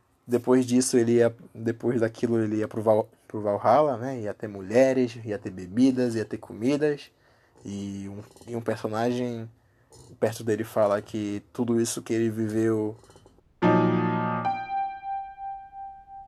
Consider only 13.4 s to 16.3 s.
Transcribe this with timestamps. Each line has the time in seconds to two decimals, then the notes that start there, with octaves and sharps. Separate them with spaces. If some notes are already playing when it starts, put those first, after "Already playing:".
13.62 A#2 F3 F#3 D#4
14.45 G5